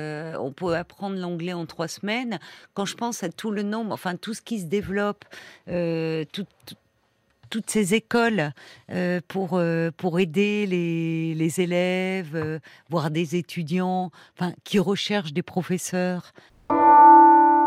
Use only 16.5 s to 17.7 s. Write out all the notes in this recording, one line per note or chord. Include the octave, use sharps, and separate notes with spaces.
D4 E4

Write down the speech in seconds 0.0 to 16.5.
on peut apprendre l'anglais en trois semaines. Quand je pense à tout le nombre, enfin tout ce qui se développe, tout, toutes ces écoles euh, pour pour aider les, les élèves, voire des étudiants, enfin qui recherchent des professeurs